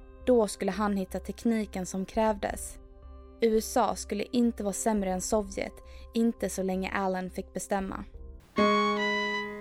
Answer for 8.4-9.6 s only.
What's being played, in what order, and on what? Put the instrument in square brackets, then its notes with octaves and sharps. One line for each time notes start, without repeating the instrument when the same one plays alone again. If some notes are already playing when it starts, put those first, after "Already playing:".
[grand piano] G#3 [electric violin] C#6
[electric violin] B5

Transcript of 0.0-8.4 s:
Då skulle han hitta tekniken som krävdes. USA skulle inte vara sämre än Sovjet, inte så länge Allen fick bestämma.